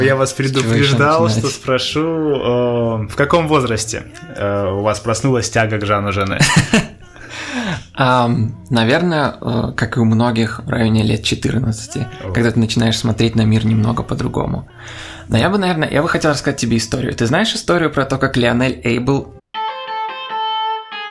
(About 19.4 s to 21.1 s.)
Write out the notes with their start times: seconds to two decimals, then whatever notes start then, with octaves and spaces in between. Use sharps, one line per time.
19.55 A4
19.68 C5
19.88 A4
20.10 C5
20.31 A4
20.93 G#4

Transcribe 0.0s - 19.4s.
я вас предупреждал, что спрошу, э, в каком возрасте э, у вас проснулась тяга к Жану Жене? Наверное, э, как и у многих, в районе лет 14, oh. когда ты начинаешь смотреть на мир немного по-другому. Но я бы, наверное, я бы хотел рассказать тебе историю. Ты знаешь историю про то, как Лионель Эйбл